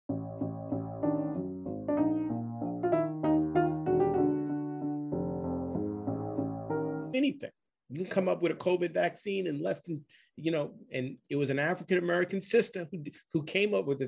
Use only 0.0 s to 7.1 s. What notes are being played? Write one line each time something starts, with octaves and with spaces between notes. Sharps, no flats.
A1
A1
A1
D#3 D4
F#2
G#1
D4
A#1 D#4
A#2
A#1
F4
D#3 E4
D#2 D#4
D#3 F4
E1 F#4
G4
D3 F#4
D3
D3
F1
F2
G#2
A1
A1
D#3 A#4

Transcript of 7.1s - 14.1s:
anything. You can come up with a COVID vaccine in less than, you know, and it was an African American sister who, who came up with the